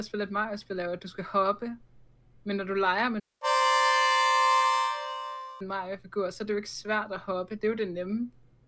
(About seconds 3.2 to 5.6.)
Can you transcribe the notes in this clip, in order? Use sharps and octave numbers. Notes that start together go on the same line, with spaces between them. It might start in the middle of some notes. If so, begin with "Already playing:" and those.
C5 D5 A#5